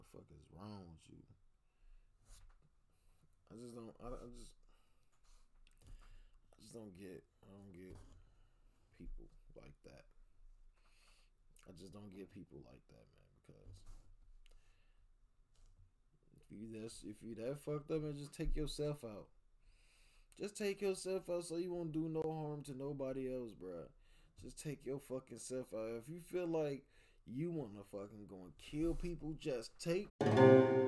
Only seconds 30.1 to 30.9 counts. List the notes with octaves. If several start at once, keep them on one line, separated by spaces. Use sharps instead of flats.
D3
B2
A2
C3